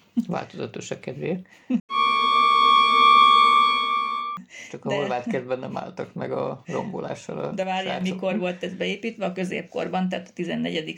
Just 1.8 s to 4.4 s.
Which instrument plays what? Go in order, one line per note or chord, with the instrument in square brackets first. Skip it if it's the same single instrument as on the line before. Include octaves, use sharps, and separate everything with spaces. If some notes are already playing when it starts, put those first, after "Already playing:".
[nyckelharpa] C#6 D6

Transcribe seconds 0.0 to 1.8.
Változatos a kedvéért.